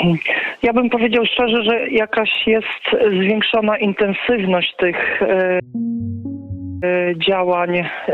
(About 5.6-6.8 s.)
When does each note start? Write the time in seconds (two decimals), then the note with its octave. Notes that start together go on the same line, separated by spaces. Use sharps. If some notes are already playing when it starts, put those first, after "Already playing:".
Already playing: B2
5.74 A#3
6.00 G2
6.25 C#4
6.50 F#2